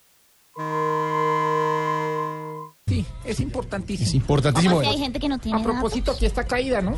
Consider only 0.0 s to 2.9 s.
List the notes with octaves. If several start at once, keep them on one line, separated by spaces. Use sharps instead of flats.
D#3 A#4 B5 C6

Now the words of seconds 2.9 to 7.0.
Sí, es importantísimo. Es importantísimo. Hay gente que no tiene A propósito, aquí está caída, ¿no?